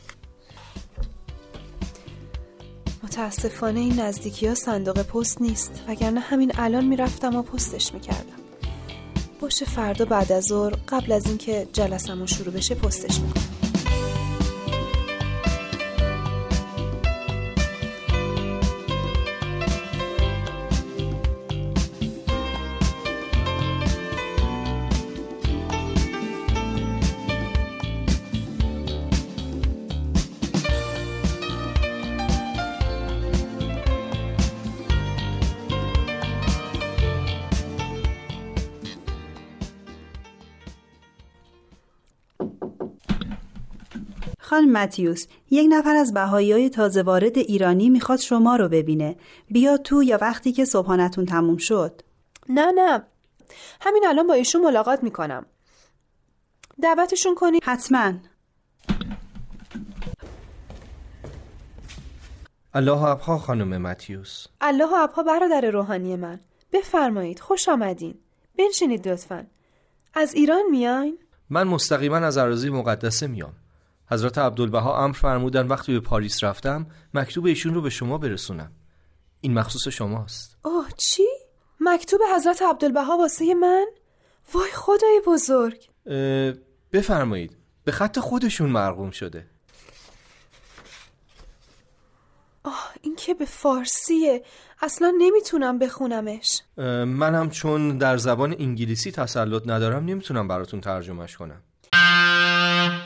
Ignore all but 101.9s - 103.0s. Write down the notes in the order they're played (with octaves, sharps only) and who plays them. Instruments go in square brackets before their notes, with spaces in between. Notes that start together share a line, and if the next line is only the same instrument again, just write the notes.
[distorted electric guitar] F3 [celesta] G6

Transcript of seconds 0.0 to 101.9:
متاسفانه این نزدیکی ها صندوق پست نیست وگرنه همین الان می‌رفتم و پستش می‌کردم. باشه فردا بعد از ظهر قبل از اینکه جلسمون شروع بشه پستش می‌کنم. خانم متیوس یک نفر از بهایی های تازه وارد ایرانی می‌خواد شما رو ببینه. بیا تو یا وقتی که صبحانتون تموم شد. نه نه. همین الان با ایشون ملاقات می‌کنم. دعوتشون کنی؟ حتما. الله ابها خانم متیوس. الله و ابها برادر روحانی من. بفرمایید خوش آمدین. بنشینید لطفا. از ایران میاین؟ من مستقیما از اراضی مقدسه میام. حضرت عبدالبها امر فرمودن وقتی به پاریس رفتم مکتوب ایشون رو به شما برسونم. این مخصوص شماست. اوه چی؟ مکتوب حضرت عبدالبها واسه من؟ وای خدای بزرگ! بفرمایید به خط خودشون مرقوم شده. آه این که به فارسیه. اصلا نمی‌تونم بخونمش. منم چون در زبان انگلیسی تسلط ندارم نمی‌تونم براتون ترجمهش کنم.